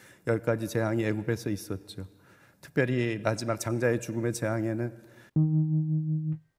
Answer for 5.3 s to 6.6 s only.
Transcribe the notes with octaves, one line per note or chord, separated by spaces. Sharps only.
D#3